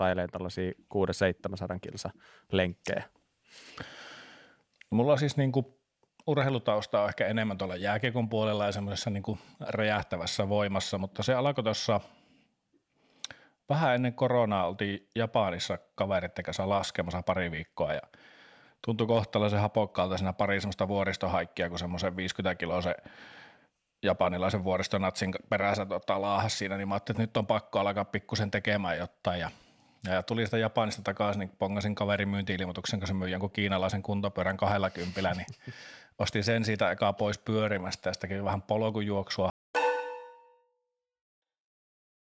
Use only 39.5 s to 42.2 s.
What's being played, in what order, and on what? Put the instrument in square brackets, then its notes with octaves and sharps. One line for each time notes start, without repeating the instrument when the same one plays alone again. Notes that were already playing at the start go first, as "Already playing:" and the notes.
[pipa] B4 A5 A#5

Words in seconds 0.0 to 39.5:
aileen tällaisia 6-700 kilsa lenkkejä? Mulla on siis niin kuin urheilutausta on ehkä enemmän tuolla jääkiekon puolella ja semmoisessa niin räjähtävässä voimassa, mutta se alkoi tuossa vähän ennen koronaa oltiin Japanissa kaverit kanssa laskemassa pari viikkoa ja tuntui kohtalaisen hapokkaalta siinä pari semmoista vuoristohaikkia, kun semmoisen 50 kiloa se japanilaisen vuoristonatsin perässä tota, laahas siinä, niin mä ajattelin, että nyt on pakko alkaa pikkusen tekemään jotain ja ja tuli sitä Japanista takaisin, niin pongasin kaverin myynti-ilmoituksen, kun se myi jonkun kiinalaisen kuntopyörän kahdella kympillä, niin ostin sen siitä ekaa pois pyörimästä ja sitäkin vähän polkujuoksua